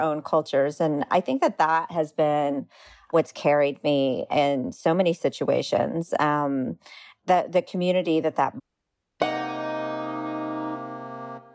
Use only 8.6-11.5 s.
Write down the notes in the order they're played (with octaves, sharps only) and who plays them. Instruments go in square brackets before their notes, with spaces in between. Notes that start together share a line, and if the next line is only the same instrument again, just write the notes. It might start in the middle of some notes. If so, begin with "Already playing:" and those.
[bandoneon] C3 A#3 [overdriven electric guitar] D#4 [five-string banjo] F#5